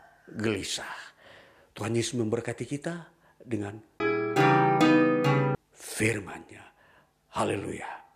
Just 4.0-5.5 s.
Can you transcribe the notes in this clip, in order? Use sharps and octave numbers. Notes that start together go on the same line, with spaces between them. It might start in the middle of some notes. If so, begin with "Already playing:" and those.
Already playing: A#2 G3 E4 G#4
C#3 E3 G3 D#4 G4
B3 D#4
C#3 G3